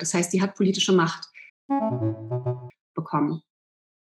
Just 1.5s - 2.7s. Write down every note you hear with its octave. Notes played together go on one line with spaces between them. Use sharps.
C#4
A3
B2
A2
B2
B2